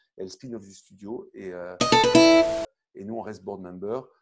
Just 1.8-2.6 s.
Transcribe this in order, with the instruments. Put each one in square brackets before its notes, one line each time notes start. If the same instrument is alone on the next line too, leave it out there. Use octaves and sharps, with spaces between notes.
[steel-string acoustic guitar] D#5
A4
B4
E4